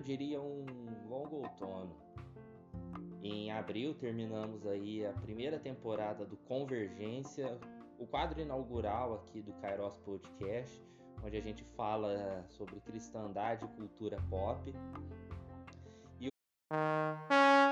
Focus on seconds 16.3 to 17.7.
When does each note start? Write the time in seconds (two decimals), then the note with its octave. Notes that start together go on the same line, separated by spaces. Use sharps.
16.71 D#3
17.31 C#4